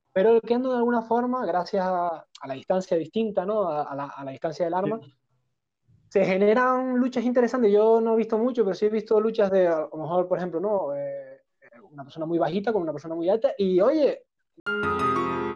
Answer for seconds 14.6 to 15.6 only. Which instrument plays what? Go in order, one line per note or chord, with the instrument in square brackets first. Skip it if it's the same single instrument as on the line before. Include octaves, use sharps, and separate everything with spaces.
[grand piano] G#3 F6
F2 D#6
C3 D#6
F3 C#6
G#3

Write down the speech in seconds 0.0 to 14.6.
Pero el kendo de alguna forma, gracias a, la distancia distinta, ¿no? A, la, la, distancia del arma, se generan luchas interesantes. Yo no he visto mucho, pero sí he visto luchas de, a lo mejor, por ejemplo, ¿no? Eh, una persona muy bajita con una persona muy alta, y oye,